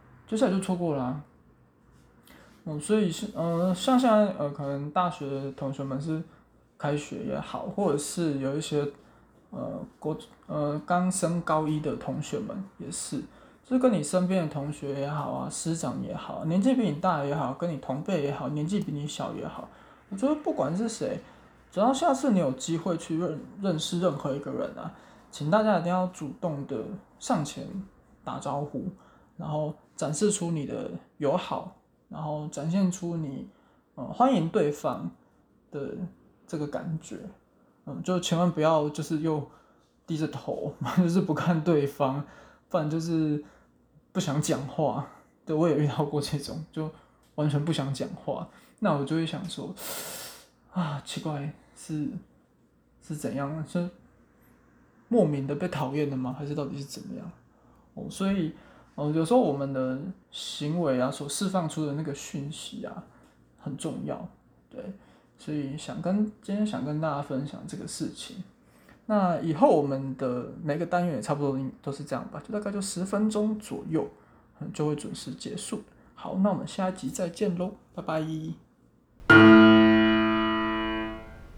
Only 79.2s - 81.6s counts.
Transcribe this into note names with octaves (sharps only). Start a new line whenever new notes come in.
A2 F6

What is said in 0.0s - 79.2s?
接下来就错过了。嗯，所以是呃，像现在呃，可能大学同学们是开学也好，或者是有一些呃国呃刚升高一的同学们也是，就是跟你身边的同学也好啊，师长也好，年纪比你大也好，跟你同辈也好，年纪比你小也好，我觉得不管是谁。只要下次你有机会去认认识任何一个人啊，请大家一定要主动的上前打招呼，然后展示出你的友好，然后展现出你呃欢迎对方的这个感觉，嗯，就千万不要就是又低着头， 就是不看对方，不然就是不想讲话。对我也遇到过这种，就完全不想讲话，那我就会想说。啊，奇怪，是是怎样？是莫名的被讨厌的吗？还是到底是怎么样？哦，所以，哦，有时候我们的行为啊，所释放出的那个讯息啊，很重要，对。所以想跟今天想跟大家分享这个事情。那以后我们的每个单元也差不多都是这样吧，就大概就十分钟左右，就会准时结束。好，那我们下一集再见喽，拜拜。